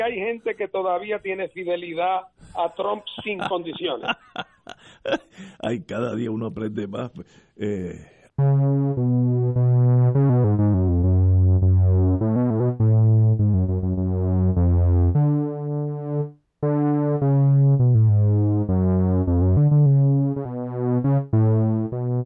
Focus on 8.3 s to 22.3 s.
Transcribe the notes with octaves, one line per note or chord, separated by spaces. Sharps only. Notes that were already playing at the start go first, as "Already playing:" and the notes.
C#3
B2
B2
C#3
B2
G#2
G#2
F#2
F2
F#2
F#2
A2
B2
A2
B2
A2
G#2
F#2
F#2
F#2
F#2
F2
D3
D3
C#3
B2
A2
G#2
F#2
F2
F#2
D3
D3
C#3
C#3
B2
C#3
A2
B2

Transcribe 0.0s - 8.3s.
hay gente que todavía tiene fidelidad a Trump sin condiciones. Ay, cada día uno aprende más. pues. Eh,